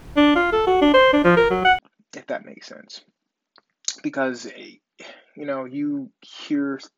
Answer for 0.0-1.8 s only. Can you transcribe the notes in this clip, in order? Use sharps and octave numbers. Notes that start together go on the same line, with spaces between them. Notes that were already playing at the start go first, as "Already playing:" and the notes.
D4
F4
A4
F#4
D4
C5
D4
F3
A#4
F#3
F#5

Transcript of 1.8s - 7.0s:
if that makes sense, because you know, you hear